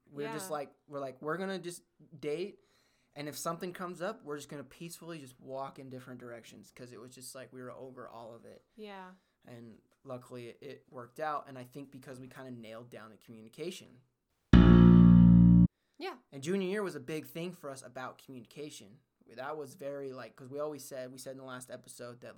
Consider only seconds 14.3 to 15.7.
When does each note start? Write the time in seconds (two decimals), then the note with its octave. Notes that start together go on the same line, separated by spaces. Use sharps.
14.53 A#1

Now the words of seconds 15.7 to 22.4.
Yeah. and junior year was a big thing for us about communication that was very like because we always said we said in the last episode that